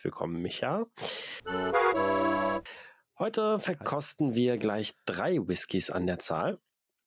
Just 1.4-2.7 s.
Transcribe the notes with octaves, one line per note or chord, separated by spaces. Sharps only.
F#2 A4 F#6
F#4 G#4 A#4 B4 F5
G2 E4 C#5